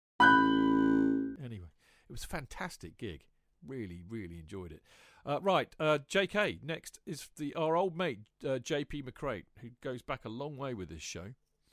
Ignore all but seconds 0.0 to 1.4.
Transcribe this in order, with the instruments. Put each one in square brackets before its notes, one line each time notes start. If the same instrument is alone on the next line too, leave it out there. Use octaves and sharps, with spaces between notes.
[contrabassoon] A1 [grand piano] B5 F#6 G6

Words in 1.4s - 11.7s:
Anyway, it was a fantastic gig. Really, really enjoyed it. Uh, right, uh, J.K. Next is the our old mate uh, J.P. McCrate, who goes back a long way with this show.